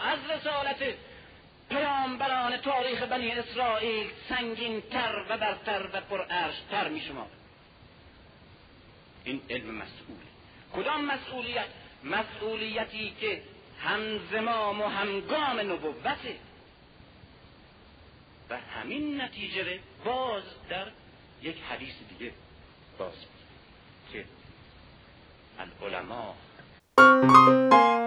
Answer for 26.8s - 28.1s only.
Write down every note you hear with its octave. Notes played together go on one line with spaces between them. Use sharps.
C4 C#6 F6
C3
C#6
C6 D#6
C4
A#3 G#5 C6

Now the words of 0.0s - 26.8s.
از رسالت پیامبران تاریخ بنی اسرائیل سنگین تر و برتر و پرارش تر می شما این علم مسئول. کدام مسئولیت؟ مسئولیتی که همزمام و همگام نبوته و همین نتیجه باز در یک حدیث دیگه باز که العلماء